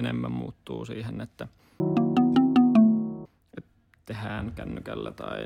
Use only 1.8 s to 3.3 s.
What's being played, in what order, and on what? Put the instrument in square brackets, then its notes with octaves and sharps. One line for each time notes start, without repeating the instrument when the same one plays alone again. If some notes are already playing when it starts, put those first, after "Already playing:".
Already playing: [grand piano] D#3 F#3 E4
[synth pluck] A#3
B3
C4
B3
A3